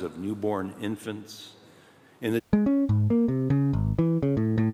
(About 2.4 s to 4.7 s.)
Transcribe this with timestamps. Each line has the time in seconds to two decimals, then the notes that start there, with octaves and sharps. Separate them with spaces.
2.53 G#3
2.66 C#4
2.89 G#2
3.10 A#3
3.28 C3
3.50 C#3
3.73 G#1
3.99 E3
4.23 C#3
4.37 A2
4.58 A2